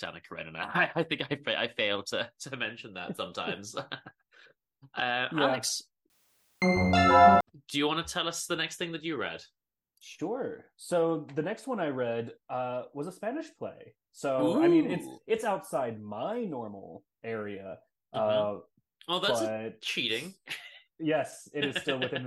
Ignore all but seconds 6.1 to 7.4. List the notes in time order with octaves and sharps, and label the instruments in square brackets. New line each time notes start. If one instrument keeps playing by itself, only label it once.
[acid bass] F#3 [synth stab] C7
[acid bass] F#2
[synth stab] F5 E6 A6
[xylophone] C5 G#5 B5
[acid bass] G3